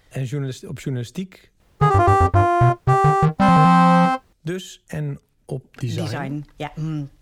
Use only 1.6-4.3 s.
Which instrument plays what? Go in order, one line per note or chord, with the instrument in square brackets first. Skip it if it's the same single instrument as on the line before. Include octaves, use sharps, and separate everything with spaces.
[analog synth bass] D3 [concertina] G#4
[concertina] G4
[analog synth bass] G2
[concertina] F4
[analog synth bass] G2 [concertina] G4
[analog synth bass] F2
[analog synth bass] G2 [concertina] F4
[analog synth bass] B2
[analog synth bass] C3 [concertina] G4
[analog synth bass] D3
D#3
[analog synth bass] G3 [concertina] C4 C5
[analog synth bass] F3
D#3
F3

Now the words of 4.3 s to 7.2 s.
dus en op design. Design, ja. Mm.